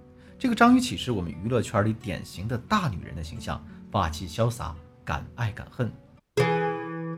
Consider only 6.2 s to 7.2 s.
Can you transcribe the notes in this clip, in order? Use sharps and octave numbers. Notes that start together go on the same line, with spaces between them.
E3 G#4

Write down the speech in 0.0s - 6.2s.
这个张雨绮是我们娱乐圈里典型的大女人的形象，霸气潇洒，敢爱敢恨，